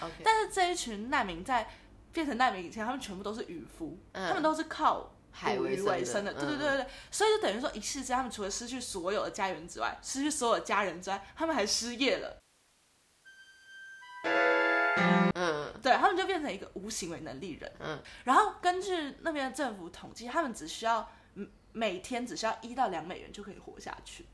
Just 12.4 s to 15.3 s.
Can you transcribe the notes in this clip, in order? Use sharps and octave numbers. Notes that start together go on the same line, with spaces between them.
G6
B5
E4 G#4 B4 C#5 F5 A5
F3 G3